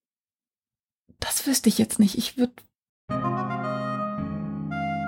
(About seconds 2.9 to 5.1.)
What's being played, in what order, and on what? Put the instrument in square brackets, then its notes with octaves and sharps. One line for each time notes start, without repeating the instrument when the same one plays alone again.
[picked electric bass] C3 F3 G#3 C4 [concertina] D#5
[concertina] F4
F#4
F5
D#5
[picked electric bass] F2 D#3 G#3 C#4
[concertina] F5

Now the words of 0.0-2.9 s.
Das wüsste ich jetzt nicht. Ich würde